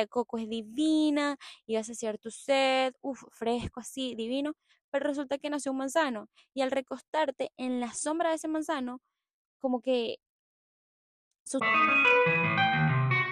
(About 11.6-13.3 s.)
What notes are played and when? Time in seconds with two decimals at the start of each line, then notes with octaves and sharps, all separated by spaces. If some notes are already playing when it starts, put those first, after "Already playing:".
11.61 A3
11.74 D#4
11.88 C#4
12.05 B4
12.26 E3
12.44 A2
12.58 G5
12.73 D#2
12.89 C3
13.11 F#4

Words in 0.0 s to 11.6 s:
de coco es divina, y vas a saciar tu sed, uff, fresco así, divino, pero resulta que nació un manzano, y al recostarte en la sombra de ese manzano, como que su